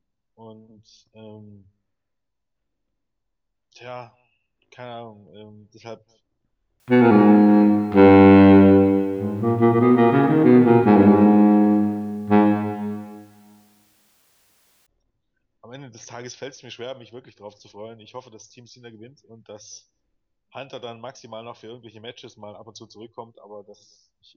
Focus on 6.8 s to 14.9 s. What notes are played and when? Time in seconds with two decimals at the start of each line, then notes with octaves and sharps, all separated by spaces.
6.90 B2
7.01 A#2
7.11 G#2
7.95 G2
9.19 G#2
9.40 A#2
9.60 A#2
9.73 A#2
9.81 B2
9.97 A#2
10.12 C#3
10.28 D#3
10.44 B2
10.65 A#2
10.86 G#2
10.96 G2
11.07 G#2
12.30 G#2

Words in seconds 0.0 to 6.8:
Und ähm, tja, keine Ahnung, ähm, deshalb